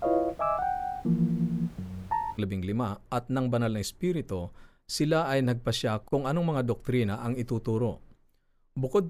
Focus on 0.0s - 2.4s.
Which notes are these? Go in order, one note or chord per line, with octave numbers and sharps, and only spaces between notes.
E4 F4 B4 C#5 D#5 F5
D#5 E5 G#5 D6 E6
F#5 G5
E3 F3 A#3
F#2
A5 A#5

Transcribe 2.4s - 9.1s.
15 at ng banal na espiritu, sila ay nagpasya kung anong mga doktrina ang ituturo. Bukod